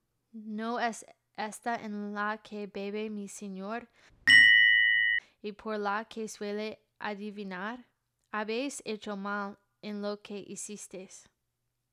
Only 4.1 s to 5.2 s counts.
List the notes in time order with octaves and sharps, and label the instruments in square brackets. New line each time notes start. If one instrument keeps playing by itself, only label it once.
[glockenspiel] A#6 B6 F#7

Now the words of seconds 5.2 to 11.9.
y por la que suele adivinar? Habéis hecho mal en lo que hicisteis.